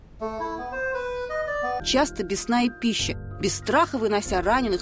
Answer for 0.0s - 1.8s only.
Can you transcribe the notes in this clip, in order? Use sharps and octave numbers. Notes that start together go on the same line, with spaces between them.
A3
E4
B3
C5
B4
D#5
D5
B3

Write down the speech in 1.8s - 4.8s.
часто без сна и пищи, без страха вынося раненых